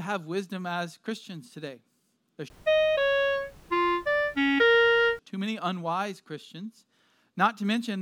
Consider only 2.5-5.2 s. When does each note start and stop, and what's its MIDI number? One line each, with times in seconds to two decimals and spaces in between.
2.67 2.96 75
2.97 3.43 73
3.71 3.96 65
4.06 4.28 74
4.36 4.56 61
4.60 5.11 70